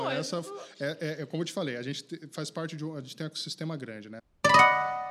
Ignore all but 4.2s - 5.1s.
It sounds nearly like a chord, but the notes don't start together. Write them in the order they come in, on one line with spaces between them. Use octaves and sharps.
D5 B5 D#5 F#5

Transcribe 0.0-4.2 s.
não. É essa é, é, é, como eu te falei, a gente faz parte de um, a gente tem um ecossistema grande, né?